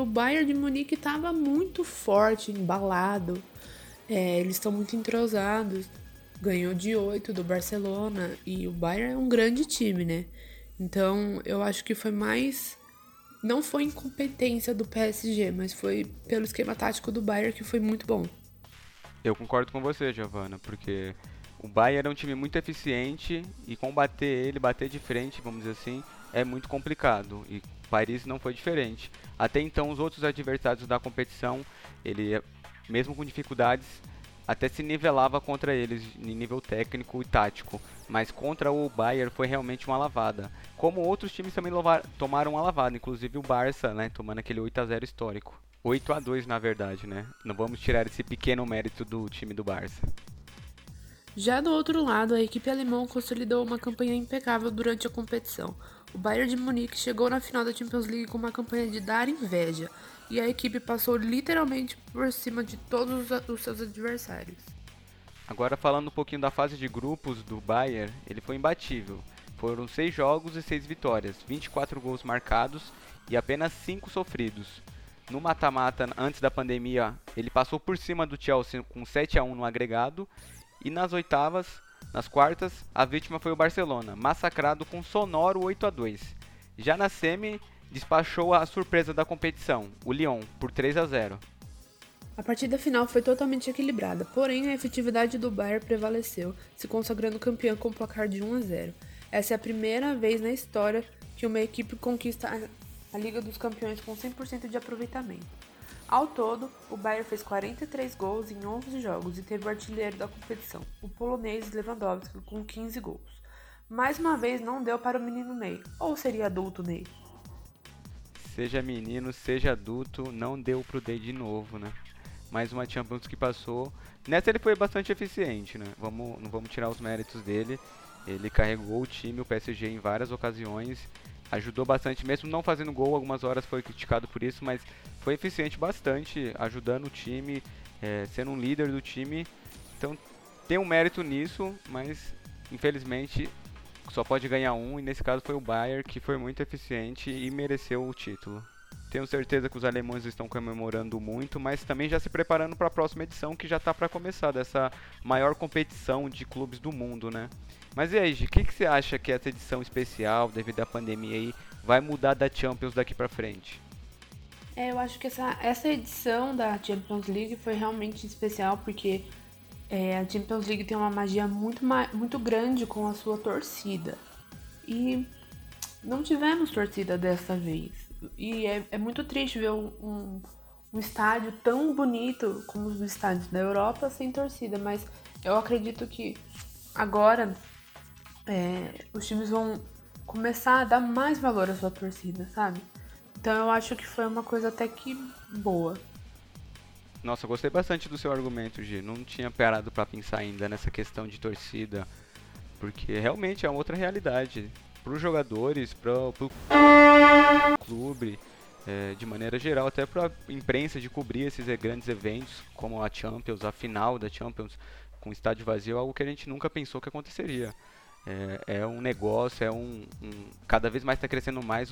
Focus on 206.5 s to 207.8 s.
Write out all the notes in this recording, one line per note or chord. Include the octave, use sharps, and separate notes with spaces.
D4